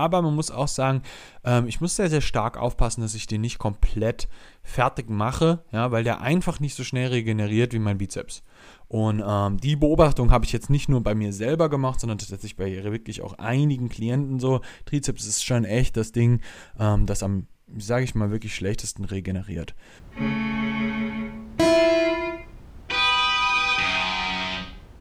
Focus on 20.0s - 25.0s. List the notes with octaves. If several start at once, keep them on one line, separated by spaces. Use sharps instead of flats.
C#3 A3
E4 F4
B4 G5 D#6
F#2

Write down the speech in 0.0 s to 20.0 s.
aber man muss auch sagen, ähm, ich muss sehr, sehr stark aufpassen, dass ich den nicht komplett fertig mache, ja, weil der einfach nicht so schnell regeneriert wie mein Bizeps. Und ähm, die Beobachtung habe ich jetzt nicht nur bei mir selber gemacht, sondern tatsächlich bei wirklich auch einigen Klienten so. Trizeps ist schon echt das Ding, ähm, das am, sage ich mal, wirklich schlechtesten regeneriert.